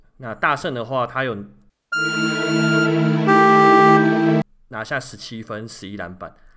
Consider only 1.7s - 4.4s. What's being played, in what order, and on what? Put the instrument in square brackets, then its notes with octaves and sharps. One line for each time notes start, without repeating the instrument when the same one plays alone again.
[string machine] D#3 A3 E4 [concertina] F6
[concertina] G4